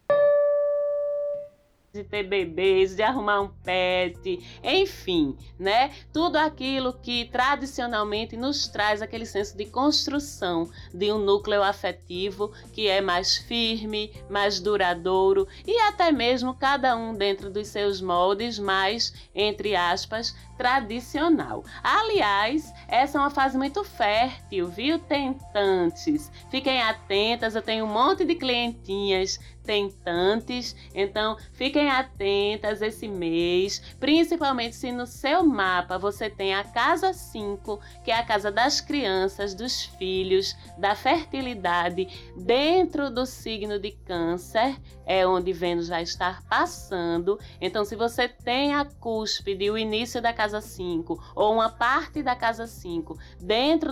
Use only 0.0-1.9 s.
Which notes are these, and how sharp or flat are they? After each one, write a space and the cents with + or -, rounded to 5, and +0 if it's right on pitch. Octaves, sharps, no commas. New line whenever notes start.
D5 -20